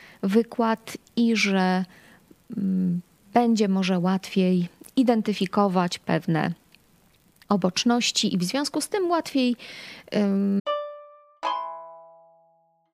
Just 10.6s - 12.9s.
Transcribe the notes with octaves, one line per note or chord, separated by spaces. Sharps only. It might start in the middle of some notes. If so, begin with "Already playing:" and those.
D5
E3 G#5 C6